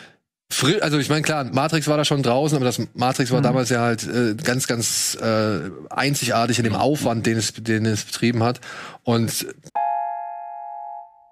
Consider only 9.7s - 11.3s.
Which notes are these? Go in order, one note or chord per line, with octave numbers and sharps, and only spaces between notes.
F5 G#5 A5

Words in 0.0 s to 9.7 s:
fri- Also ich meine, klar, Matrix war da schon draußen, aber das Matrix war damals ja halt äh, ganz, ganz äh, einzigartig in dem Aufwand, den es, den es betrieben hat. Und